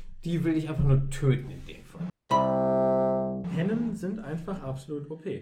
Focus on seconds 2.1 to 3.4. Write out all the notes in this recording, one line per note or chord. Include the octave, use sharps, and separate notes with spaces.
C2 C3 B5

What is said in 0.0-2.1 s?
die will ich einfach nur töten in dem Fall.